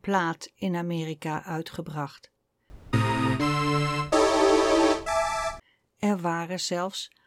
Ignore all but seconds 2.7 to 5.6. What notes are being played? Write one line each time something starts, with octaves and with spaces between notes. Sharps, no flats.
A2 C3 A#5 D#6
D3 C6 E6 E7
D#4 E4 G4 A4 C#5 D#5
E5 G#5 A5 D6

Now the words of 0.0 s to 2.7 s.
plaat in Amerika uitgebracht.